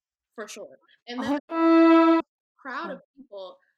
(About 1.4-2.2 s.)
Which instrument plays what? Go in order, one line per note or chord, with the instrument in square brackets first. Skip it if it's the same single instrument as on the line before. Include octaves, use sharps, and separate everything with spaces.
[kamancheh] E4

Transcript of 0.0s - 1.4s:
for sure. And then uh-huh.